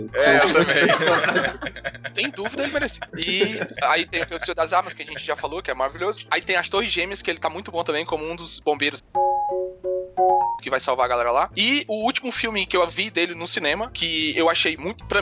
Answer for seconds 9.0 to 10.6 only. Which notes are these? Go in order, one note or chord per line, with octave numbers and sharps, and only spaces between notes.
F#4 C#5 G#5
F#4 C#5
F#4 C#5
F#4 C#5 F#5
G#5
A#5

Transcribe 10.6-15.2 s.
que vai salvar a galera lá. E o último filme que eu vi dele no cinema, que eu achei muito, pra